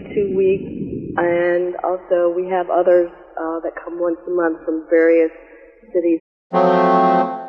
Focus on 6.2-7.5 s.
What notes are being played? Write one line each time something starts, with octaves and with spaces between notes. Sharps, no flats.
F3 F#3 A3 C4